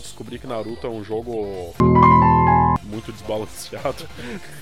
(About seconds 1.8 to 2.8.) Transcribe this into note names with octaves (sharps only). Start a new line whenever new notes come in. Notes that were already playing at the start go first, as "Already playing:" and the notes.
Already playing: E1 E2 B2 G#3 C6
B5
C6
B5
A5
G#5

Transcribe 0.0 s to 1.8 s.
descobri que Naruto é um jogo